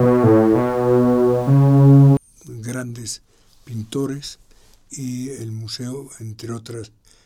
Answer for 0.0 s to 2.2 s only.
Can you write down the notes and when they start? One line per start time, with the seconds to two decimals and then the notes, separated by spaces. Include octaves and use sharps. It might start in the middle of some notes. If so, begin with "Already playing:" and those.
Already playing: B2
0.23 A2
0.55 B2
1.47 C#3